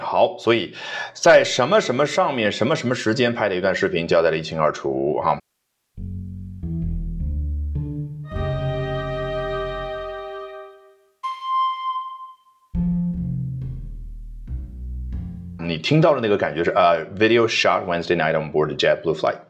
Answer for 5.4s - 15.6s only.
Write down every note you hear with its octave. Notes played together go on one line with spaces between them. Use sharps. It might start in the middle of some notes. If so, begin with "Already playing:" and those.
F#1
E2
E1
D2
D3
F1 C#3 G4 D#5
C6
F3
D#2 C3
D#1
B1
F2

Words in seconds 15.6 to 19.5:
你听到的那个感觉是呃，video shot Wednesday night on board the JetBlue flight。